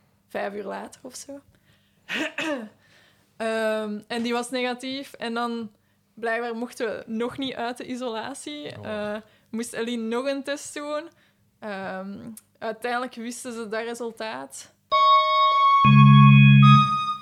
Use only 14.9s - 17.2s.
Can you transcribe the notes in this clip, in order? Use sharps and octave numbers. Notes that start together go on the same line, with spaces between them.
D#5 C#6
C#3 G#3
D#6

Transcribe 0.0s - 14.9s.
vijf uur later of zo. Ehm, en die was negatief. En dan blijkbaar mochten we nog niet uit de isolatie. Oh. Eh, moest Eline nog een test doen. Ehm, uiteindelijk wisten ze dat resultaat